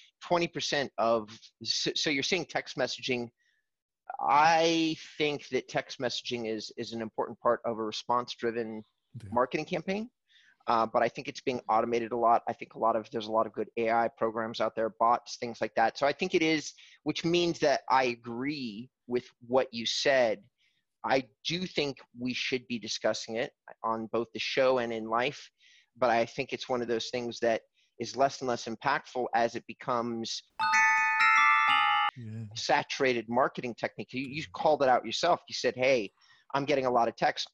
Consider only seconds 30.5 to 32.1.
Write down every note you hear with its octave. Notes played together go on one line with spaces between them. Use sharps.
A5 D#6 F#6
F#6 A6 B6 C#7 D#7
D#7
E6 F6 A#6 C7 D7 E7
D6 B6
G#5 D#6 F7 F#7